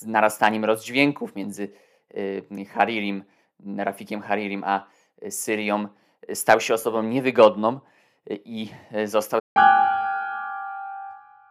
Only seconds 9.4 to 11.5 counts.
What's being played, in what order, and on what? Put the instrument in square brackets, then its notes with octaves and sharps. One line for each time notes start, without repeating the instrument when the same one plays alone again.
[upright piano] G5 G#5 D6 F6 F#6 G#6